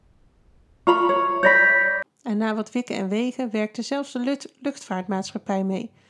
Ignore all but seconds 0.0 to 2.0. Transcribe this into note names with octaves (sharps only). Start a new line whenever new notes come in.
F4 A#5 B5 C#6
C#5
C#5 D5 B5 G6 A#6 B6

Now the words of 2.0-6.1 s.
En na wat wikken en wegen werkte zelfs de luchtvaartmaatschappij mee